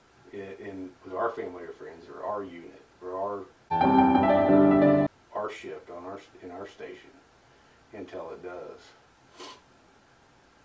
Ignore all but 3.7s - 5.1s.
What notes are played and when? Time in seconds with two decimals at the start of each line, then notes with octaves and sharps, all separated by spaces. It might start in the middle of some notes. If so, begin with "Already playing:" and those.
Already playing: E2 G5 A5
3.81 C3 G3 C4 G5
3.98 G5
4.15 G2 G5
4.23 E5
4.29 D5
4.37 E5
4.48 D3 G3 D4
4.71 E5
4.82 D3 D5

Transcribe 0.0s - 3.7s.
in, in with our family or friends or our unit or our